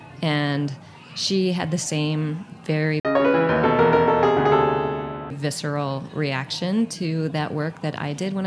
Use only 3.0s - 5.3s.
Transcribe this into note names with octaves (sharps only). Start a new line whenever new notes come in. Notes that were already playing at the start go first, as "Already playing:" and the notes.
C#3 D#5
C#5
C#3
B4
E3
D#2
B2 A4
E2 A#4
B2 A#4
B2 A4
C3 G#4
D2
G#4
C3 A4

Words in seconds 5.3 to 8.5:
visceral reaction to that work that I did when